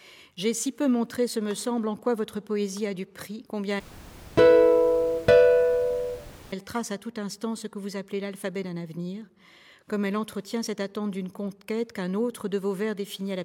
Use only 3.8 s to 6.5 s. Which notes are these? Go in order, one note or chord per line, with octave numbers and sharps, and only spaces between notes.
E4 A4 B4
B4 D5 E5